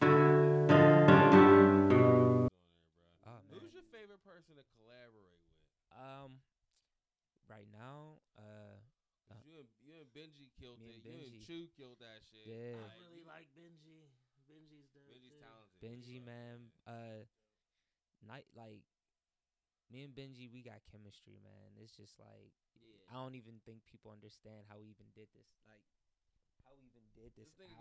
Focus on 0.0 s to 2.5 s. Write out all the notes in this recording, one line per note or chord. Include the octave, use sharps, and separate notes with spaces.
D3 E4 F#4
D3 F3 D#5 F5
G3 C#4 D4 F4
G2 G4 E5 F#5
B2